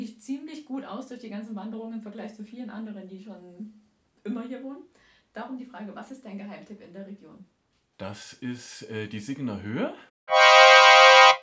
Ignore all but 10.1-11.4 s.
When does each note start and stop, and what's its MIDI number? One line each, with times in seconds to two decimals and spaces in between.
10.30 11.30 72
10.30 11.30 75
10.30 11.30 77
10.30 11.30 79
10.30 11.30 83
10.30 11.30 85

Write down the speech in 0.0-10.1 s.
ich, ziemlich gut aus durch die ganzen Wanderungen im Vergleich zu vielen anderen, die schon immer hier wohnen. Darum die Frage, was ist dein Geheimtipp in der Region? Das ist äh, die Signer Höhe.